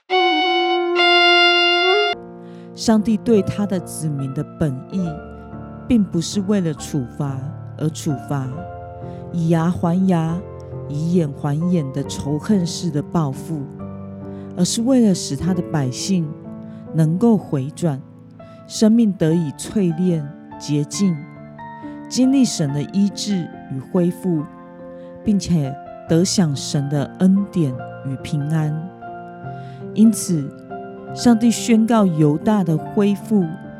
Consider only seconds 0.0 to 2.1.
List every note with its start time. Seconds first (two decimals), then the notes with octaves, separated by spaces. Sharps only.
0.10 F#4 F#5
0.20 F4
0.32 D#4
0.42 F#4
0.46 F4
0.97 F5
1.82 F#4
1.93 G#4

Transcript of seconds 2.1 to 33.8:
上帝对他的子民的本意，并不是为了处罚而处罚，以牙还牙、以眼还眼的仇恨式的报复，而是为了使他的百姓能够回转，生命得以淬炼洁净。经历神的医治与恢复，并且得享神的恩典与平安。因此，上帝宣告犹大的恢复，